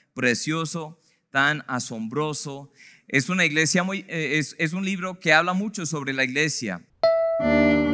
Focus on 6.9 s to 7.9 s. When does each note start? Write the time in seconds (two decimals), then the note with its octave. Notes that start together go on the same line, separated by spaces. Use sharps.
7.04 E5
7.42 D#2 D4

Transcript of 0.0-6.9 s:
precioso, tan asombroso. Es una iglesia muy, eh, es, es, un libro que habla mucho sobre la iglesia,